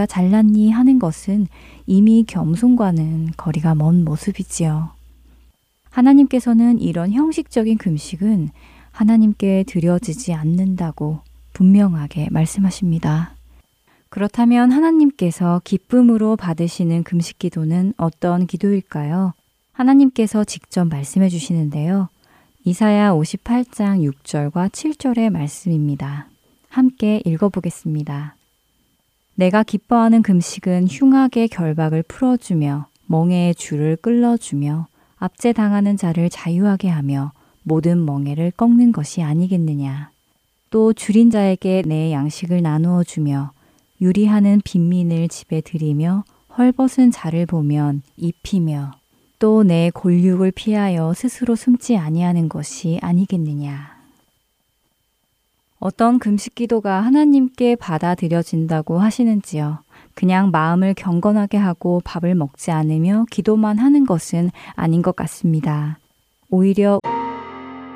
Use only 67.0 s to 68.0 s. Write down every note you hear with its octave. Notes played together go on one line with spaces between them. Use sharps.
F2 C3 A#3 A#4 A#5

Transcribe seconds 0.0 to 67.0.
잘났니 하는 것은 이미 겸손과는 거리가 먼 모습이지요. 하나님께서는 이런 형식적인 금식은 하나님께 드려지지 않는다고 분명하게 말씀하십니다. 그렇다면 하나님께서 기쁨으로 받으시는 금식 기도는 어떤 기도일까요? 하나님께서 직접 말씀해 주시는데요. 이사야 58장 6절과 7절의 말씀입니다. 함께 읽어보겠습니다. 내가 기뻐하는 금식은 흉악의 결박을 풀어주며 멍에의 줄을 끌어주며 압제당하는 자를 자유하게 하며 모든 멍에를 꺾는 것이 아니겠느냐. 또 줄인 자에게 내 양식을 나누어 주며 유리하는 빈민을 집에 들이며 헐벗은 자를 보면 입히며 또내 골육을 피하여 스스로 숨지 아니하는 것이 아니겠느냐. 어떤 금식 기도가 하나님께 받아들여진다고 하시는지요. 그냥 마음을 경건하게 하고 밥을 먹지 않으며 기도만 하는 것은 아닌 것 같습니다. 오히려